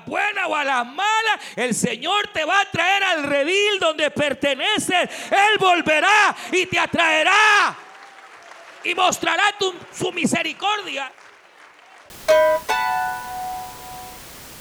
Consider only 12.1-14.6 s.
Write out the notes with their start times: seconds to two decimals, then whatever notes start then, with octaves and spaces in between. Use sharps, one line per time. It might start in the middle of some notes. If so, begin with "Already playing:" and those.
12.28 D#4 B4
12.69 B4 F#5 A5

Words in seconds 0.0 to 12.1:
buena o a la mala, el Señor te va a traer al redil donde pertenece. Él volverá y te atraerá y mostrará su misericordia.